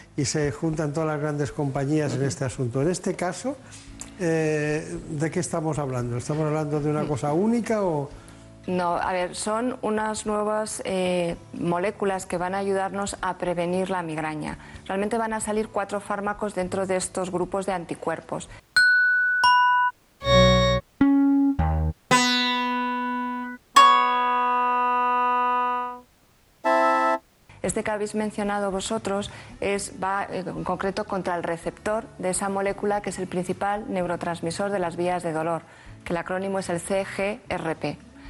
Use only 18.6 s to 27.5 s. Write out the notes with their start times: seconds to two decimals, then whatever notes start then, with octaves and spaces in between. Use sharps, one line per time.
18.76 F#6
19.44 B5
20.24 B1 F#3 C#5 A#6
21.01 C#4
21.59 D#2
22.11 B3
23.76 B3 C#5
26.65 C4 E4 E5 A5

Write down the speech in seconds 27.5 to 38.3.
Este que habéis mencionado vosotros es, va eh, en concreto contra el receptor de esa molécula que es el principal neurotransmisor de las vías de dolor, que el acrónimo es el CGRP.